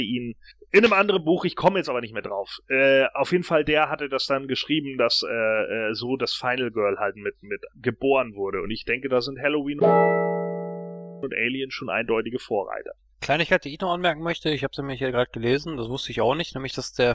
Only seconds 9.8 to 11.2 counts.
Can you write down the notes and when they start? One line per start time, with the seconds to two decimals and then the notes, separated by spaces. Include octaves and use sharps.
9.81 F3 G#4 A#4 D5 E5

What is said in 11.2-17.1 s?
und Alien schon eindeutige Vorreiter. Kleinigkeit, die ich noch anmerken möchte, ich habe sie mir hier gerade gelesen, das wusste ich auch nicht, nämlich, dass der